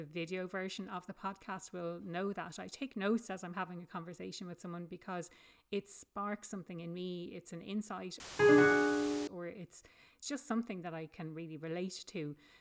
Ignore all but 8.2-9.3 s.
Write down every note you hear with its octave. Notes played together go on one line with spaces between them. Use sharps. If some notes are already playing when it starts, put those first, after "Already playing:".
G#4
D4
F#4